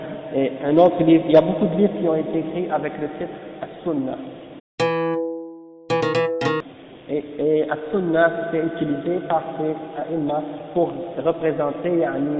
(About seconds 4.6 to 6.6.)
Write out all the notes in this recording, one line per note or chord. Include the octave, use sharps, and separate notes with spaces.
E3
E3
D#3
E3
C#3
D#3